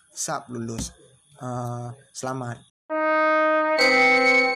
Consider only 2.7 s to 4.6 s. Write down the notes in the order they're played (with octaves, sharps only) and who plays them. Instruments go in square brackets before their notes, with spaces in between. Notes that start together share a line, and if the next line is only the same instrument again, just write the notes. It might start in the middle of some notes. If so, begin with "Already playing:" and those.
[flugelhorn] D#4
[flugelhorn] C4 [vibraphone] B4 C5 [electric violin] C#7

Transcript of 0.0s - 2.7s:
sab lulus uh, selamat.